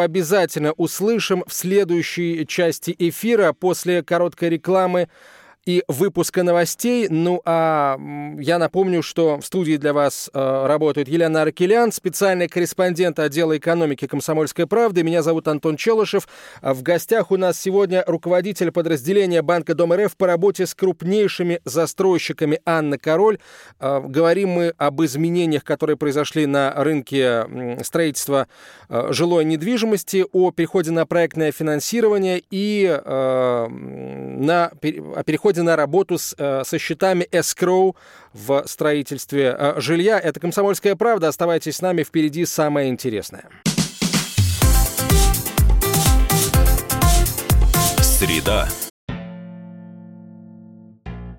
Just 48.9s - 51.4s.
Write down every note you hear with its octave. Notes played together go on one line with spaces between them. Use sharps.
A2 F3 A3
A#1